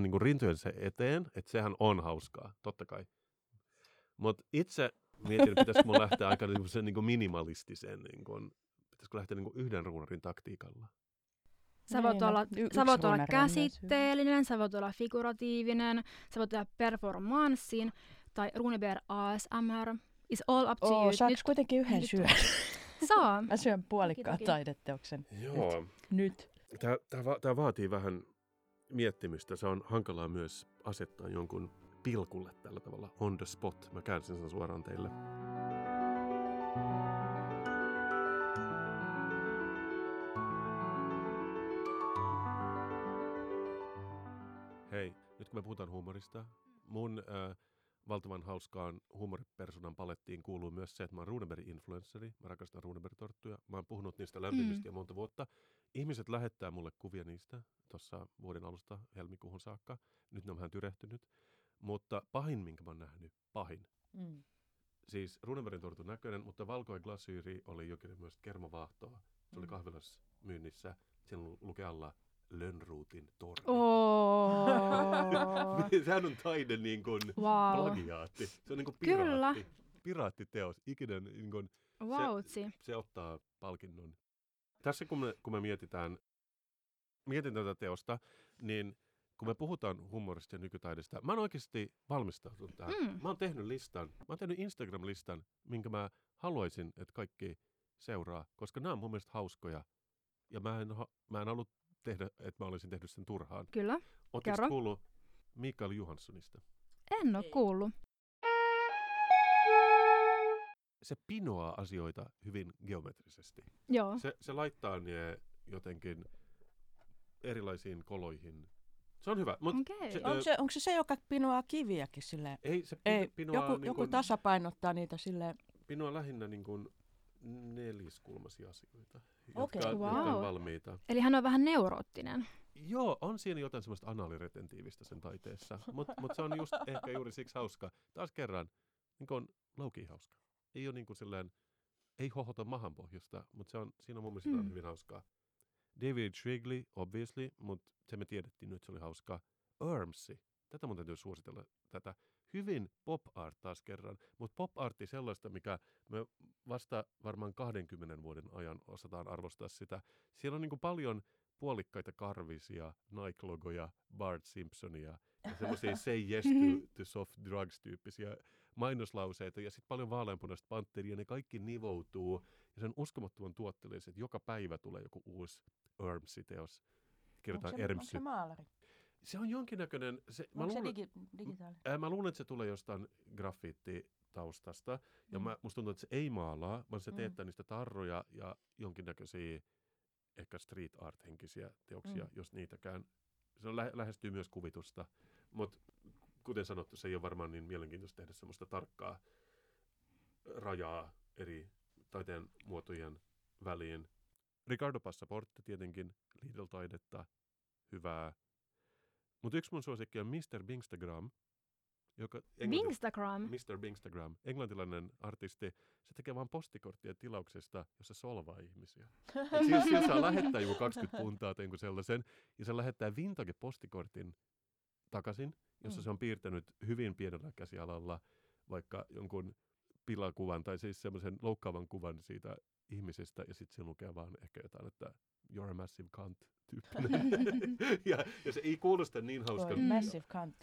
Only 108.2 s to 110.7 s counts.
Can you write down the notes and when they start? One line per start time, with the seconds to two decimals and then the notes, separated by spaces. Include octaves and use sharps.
108.43 A#4
108.91 G#5
109.30 F#5
109.66 A4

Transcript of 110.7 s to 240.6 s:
Se pinoaa asioita hyvin geometrisesti. Joo. Se, se laittaa ne jotenkin erilaisiin koloihin. Se on hyvä, mutta Okei. se- Onko se, onko se se, joka pinoaa kiviäkin silleen? ei se pin, Ei, pinoaa, joku, niin joku kuin, tasapainottaa niitä silleen. pinoaa lähinnä niin kuin neliskulmaisia asioita, Okei. jotka, jotka on Wow. valmiita. Eli hän on vähän neuroottinen. Joo, on siinä jotain semmoista anaaliretentiivistä sen taiteessa, mutta mut se on just ehkä juuri siksi hauska. Taas kerran, niin kuin low-key hauska. Ei ole niin kuin silleen, ei hohota mahanpohjasta, mutta se on, siinä on mun mielestä. Mm. hyvin hauskaa. David Shrigley, obviously, mutta se me tiedettiin nyt, se oli hauskaa. Ermsi, tätä mun täytyy suositella tätä. Hyvin pop art taas kerran, mutta pop artti sellaista, mikä me vasta varmaan 20 vuoden ajan osataan arvostaa sitä. Siellä on niin paljon puolikkaita karvisia, Nike-logoja, Bart Simpsonia ja semmoisia say yes to, to soft drugs-tyyppisiä mainoslauseita ja sitten paljon vaaleanpunaista pantteria. Ne kaikki nivoutuu ja se on uskomattoman tuotteellista, että joka päivä tulee joku uusi Ermsi-teos. Onko Kirjoitetaan se, onko Ermsi. se maalari? Se on jonkinnäköinen, se, mä, Onko se luulen, digi, digitaalinen? ää, mä luulen, että se tulee jostain graffiti-taustasta. Ja Mm. mä, musta tuntuu, että se ei maalaa, vaan se Mm. teettää niistä tarroja ja jonkinnäköisiä ehkä street art-henkisiä teoksia, Mm. jos niitäkään. Se on lä- lähestyy myös kuvitusta, mutta kuten sanottu, se ei ole varmaan niin mielenkiintoista tehdä semmoista tarkkaa rajaa eri taiteen muotojen väliin. Ricardo Passaporte tietenkin, Lidl-taidetta, hyvää. Mutta yksi mun suosikki on Mr. Bingstagram, joka englanti- Instagram. Mr. Bingstagram, englantilainen artisti, se tekee vaan postikorttia tilauksesta, jossa solvaa ihmisiä. Et sillä, sillä saa lähettää joku 20 puntaa tai sellaisen, ja se lähettää vintage-postikortin takaisin, jossa Mm. se on piirtänyt hyvin pienellä käsialalla vaikka jonkun pilakuvan tai siis semmoisen loukkaavan kuvan siitä ihmisestä ja sitten se lukee vaan ehkä jotain, että you're a massive cunt tyyppinen. ja, ja, se ei kuulosta niin hauskalta. Mm. Massive cunt